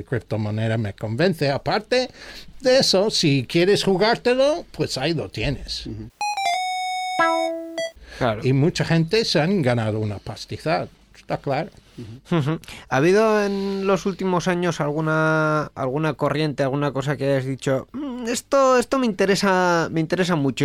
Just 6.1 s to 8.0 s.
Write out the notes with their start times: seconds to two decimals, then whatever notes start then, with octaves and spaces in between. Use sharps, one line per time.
6.21 G#5
6.37 G5
6.46 F5
6.54 F#5
7.19 E4
7.78 E5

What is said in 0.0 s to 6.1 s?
criptomoneda me convence. Aparte de eso, si quieres jugártelo, pues ahí lo tienes.